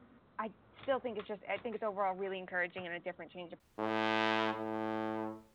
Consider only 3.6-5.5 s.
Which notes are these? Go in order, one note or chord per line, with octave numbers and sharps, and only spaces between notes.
A2
A2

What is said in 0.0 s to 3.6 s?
I still think it's just I think it's overall really encouraging and a different change of